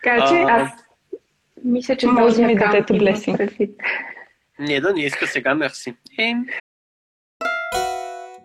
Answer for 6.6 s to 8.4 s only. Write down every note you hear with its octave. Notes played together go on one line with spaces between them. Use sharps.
E5 F5
F#4 B4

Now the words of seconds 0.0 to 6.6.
Така че Аз мисля, че Може ми дадете блесинг. Не, да, не иска сега, мерси. Е,